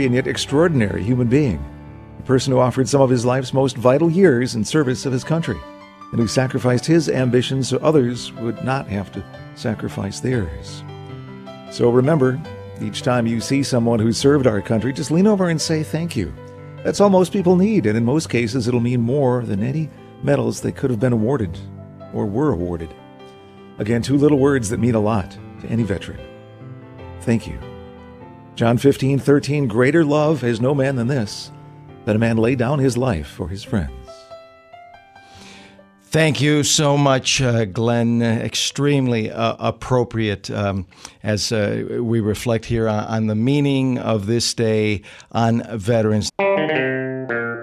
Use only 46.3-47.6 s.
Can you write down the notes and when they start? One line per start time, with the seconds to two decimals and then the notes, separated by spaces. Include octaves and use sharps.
46.39 G3
46.57 D#3
46.69 D#3
46.75 C3
47.29 A#2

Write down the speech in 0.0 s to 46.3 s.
and yet extraordinary human being, a person who offered some of his life's most vital years in service of his country, and who sacrificed his ambitions so others would not have to sacrifice theirs. So remember, each time you see someone who served our country, just lean over and say thank you. That's all most people need, and in most cases, it'll mean more than any medals they could have been awarded or were awarded. Again, two little words that mean a lot to any veteran. Thank you. John 15, 13, greater love has no man than this, that a man lay down his life for his friends. Thank you so much, uh, Glen. Extremely uh, appropriate um, as uh, we reflect here on, on, the meaning of this day on Veterans